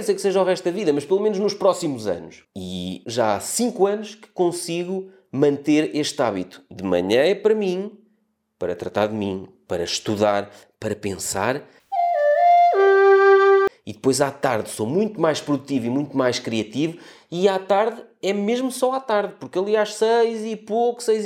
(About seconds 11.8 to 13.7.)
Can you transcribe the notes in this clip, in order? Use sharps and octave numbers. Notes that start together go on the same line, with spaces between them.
G5
F5
D5
F5
G4